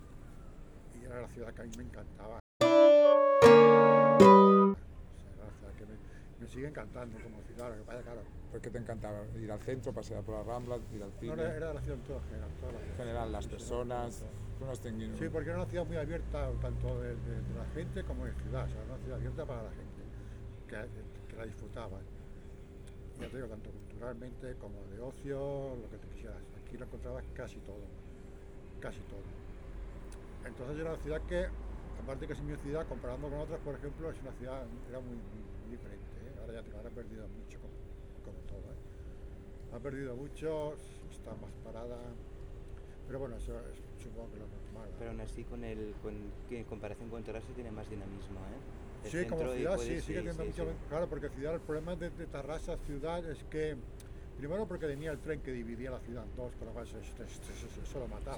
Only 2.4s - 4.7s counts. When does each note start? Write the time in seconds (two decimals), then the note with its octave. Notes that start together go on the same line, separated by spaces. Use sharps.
2.61 D4 E4
3.04 C#5
3.42 D3 A#3 C#4 A#4
4.20 G3 B4 C5 D#5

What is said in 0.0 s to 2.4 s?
Y era la ciudad que a mí me encantaba.